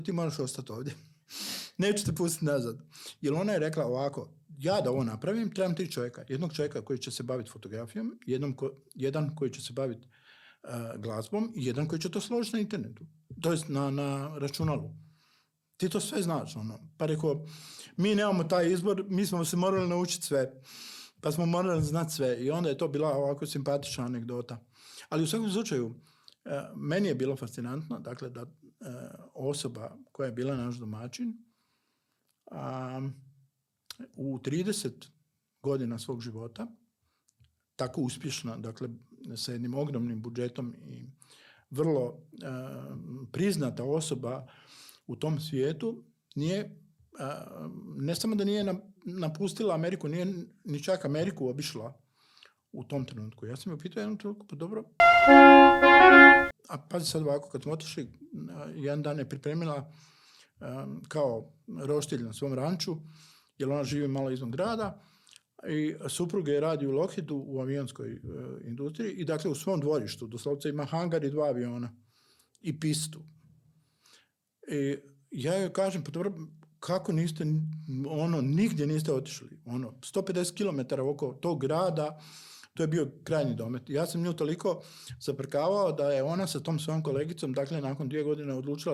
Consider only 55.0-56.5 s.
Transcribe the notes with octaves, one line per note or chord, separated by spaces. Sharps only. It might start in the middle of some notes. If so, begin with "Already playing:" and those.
Already playing: F5
C#4 F4
C#4 F4
F#4
C#4 F4